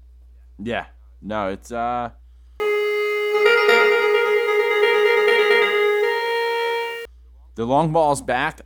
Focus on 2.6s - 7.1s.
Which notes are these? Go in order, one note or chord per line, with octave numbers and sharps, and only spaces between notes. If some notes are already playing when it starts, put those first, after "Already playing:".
Already playing: G#4
G#4
A#4
G#4
A#4
G#4
A#4
G#4
A#4
G#4
A#4
G#4
A#4
G#4
A#4
G#4
A#4
G#4
A#4
G#4
A#4
G#4
A#4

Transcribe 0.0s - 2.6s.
Yeah, no, it's uh,